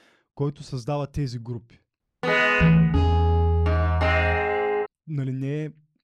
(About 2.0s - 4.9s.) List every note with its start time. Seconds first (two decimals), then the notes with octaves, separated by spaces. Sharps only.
2.23 G#3 B3
2.60 D2 E3
2.94 E2 C#4 G#4
3.66 G#2
4.01 G#2 G#3 C4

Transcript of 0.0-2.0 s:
който създава тези групи.